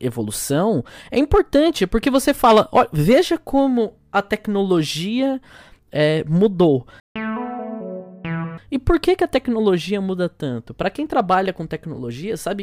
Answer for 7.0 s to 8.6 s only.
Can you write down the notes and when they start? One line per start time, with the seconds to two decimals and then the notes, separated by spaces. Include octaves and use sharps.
7.16 A3
7.36 B3
7.59 A3
7.81 F#3
8.24 E3